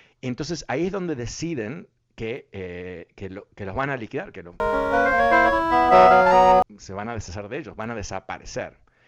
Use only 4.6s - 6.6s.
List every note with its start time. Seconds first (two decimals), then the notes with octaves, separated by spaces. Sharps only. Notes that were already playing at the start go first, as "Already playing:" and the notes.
Already playing: G#3 A#4
4.72 C#4
4.92 A#3 B4
5.05 C5
5.12 A#3
5.18 C#5
5.31 E4 C5
5.44 C#5
5.52 E4
5.71 B3 E5
5.91 F#3 E5
6.10 F#3 F5
6.26 A5
6.30 B3 A#5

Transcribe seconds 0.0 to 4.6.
Entonces ahí es donde deciden que, eh, que, los van a liquidar, que